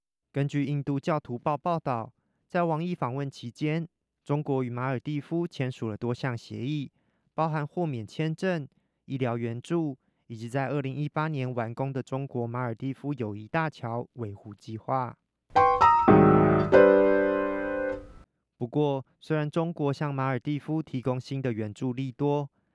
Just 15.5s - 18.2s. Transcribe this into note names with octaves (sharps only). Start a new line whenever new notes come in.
B4 G5 C6 C#6
A#5 D#6 E6
C2 G#2 D#3 F#3
G3 D4 B4 C5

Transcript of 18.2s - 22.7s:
不过，虽然中国向马尔地夫提供新的援助利多，